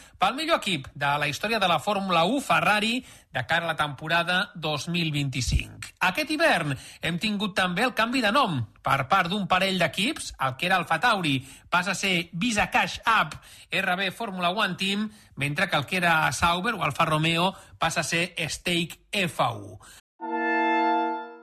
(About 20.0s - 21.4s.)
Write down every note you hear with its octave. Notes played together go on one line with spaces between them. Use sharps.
A#3 E4 F5 A5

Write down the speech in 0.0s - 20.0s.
pel millor equip de la història de la Fórmula 1, Ferrari, de cara a la temporada 2025. Aquest hivern hem tingut també el canvi de nom per part d'un parell d'equips, el que era el Fatauri passa a ser Visa Cash App RB Fórmula 1 Team, mentre que el que era Sauber o Alfa Romeo passa a ser Stake F1.